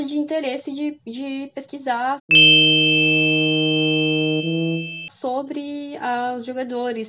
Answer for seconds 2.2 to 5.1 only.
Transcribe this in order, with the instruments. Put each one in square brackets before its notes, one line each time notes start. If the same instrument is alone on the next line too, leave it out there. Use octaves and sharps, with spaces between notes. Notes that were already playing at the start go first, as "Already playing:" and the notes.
[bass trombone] D#3 [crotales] E7 G7
[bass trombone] E3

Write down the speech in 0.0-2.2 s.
de interesse de, de pesquisar